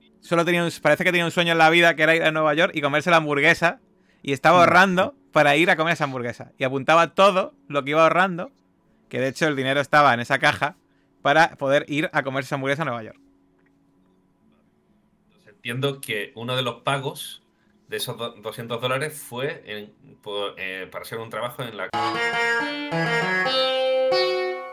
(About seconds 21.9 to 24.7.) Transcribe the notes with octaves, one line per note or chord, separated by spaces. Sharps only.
A2
A#3
A#3
D4
E3
A#3
F#3
C4
F#4